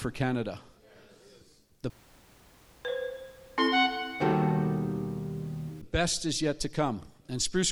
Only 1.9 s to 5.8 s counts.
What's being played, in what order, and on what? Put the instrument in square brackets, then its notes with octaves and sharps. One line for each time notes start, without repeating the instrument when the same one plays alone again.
[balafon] B4 C5
[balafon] C4 E4 A4 [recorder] C6
[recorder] F#5
[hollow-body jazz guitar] D#2 B2 D#3 G3 F#4 A4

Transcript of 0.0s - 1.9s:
for Canada. The